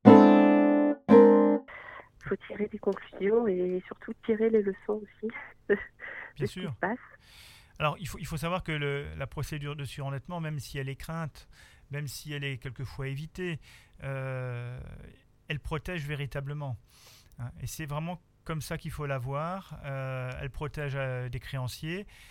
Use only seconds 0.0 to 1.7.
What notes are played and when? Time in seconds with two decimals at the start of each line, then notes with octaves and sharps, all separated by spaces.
0.05 G#3 B3 C4 D4 E4 A4
1.09 G#3 C4 D4 A#4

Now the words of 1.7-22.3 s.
faut tirer des conclusions et surtout tirer les leçons aussi de, Bien ce qui sûr. se passe. Alors, il faut, il faut savoir que le- la procédure de surendettement, même si elle est crainte, même si elle est quelquefois évitée, euh, elle protège véritablement. hein. et c'est vraiment comme ça qu'il faut la voir. Euh, elle protège euh, des créanciers,